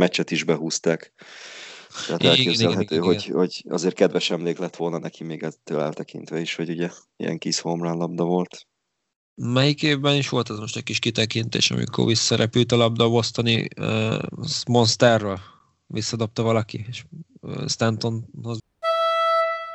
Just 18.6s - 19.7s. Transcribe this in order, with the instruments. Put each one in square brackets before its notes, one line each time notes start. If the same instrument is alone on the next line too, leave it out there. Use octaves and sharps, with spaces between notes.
[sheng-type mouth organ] E5